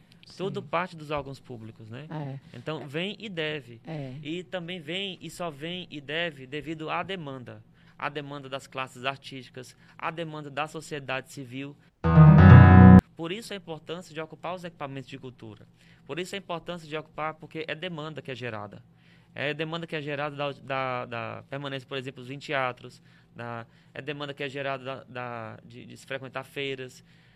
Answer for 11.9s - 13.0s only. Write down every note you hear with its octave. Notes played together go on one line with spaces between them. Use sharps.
E2
D#3
G3
F#2
B2